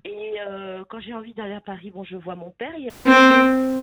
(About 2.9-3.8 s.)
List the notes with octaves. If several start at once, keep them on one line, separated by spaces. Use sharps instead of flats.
C4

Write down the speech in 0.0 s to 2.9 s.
Et euh, quand j'ai envie d'aller à Paris, bon, je vois mon père, il n'y